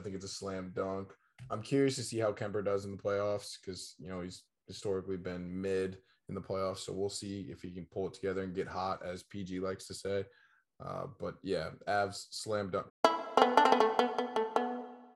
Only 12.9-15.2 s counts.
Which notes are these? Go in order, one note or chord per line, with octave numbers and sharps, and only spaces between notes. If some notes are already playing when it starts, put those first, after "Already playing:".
E4
C4
B3
D4
C4
B3
A3
B3
B3
A3
B3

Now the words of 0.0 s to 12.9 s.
I think it's a slam dunk. I'm curious to see how Kuemper does in the playoffs because you know he's historically been mid in the playoffs. So we'll see if he can pull it together and get hot, as PG likes to say. Uh, but yeah, Avs slam dunk.